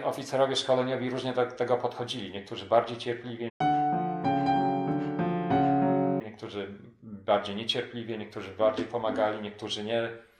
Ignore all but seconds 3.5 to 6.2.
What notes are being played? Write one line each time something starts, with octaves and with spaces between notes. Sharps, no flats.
D3 F#5
F3
C#3 G5
G5
F#3
D3
F3
C#3 F#5
F#3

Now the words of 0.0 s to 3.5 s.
oficerowie szkoleniowi różnie do tego podchodzili. Niektórzy bardziej cierpliwie,